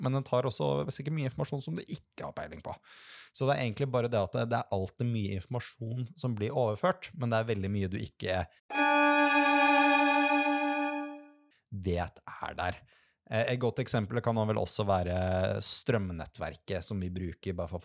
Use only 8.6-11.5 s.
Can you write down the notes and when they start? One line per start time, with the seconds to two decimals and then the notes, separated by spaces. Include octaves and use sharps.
8.72 D4 G#5